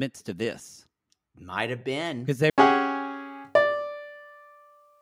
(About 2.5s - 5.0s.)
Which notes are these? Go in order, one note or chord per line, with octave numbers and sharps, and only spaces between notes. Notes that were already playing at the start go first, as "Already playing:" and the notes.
C#4 G4 G#4 F#5
D5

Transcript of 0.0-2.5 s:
midst of this might have been because they